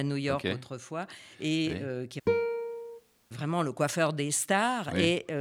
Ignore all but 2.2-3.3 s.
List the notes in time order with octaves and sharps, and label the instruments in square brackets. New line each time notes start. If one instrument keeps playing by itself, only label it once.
[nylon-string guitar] A#4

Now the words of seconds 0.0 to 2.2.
à New York autrefois, et euh, qui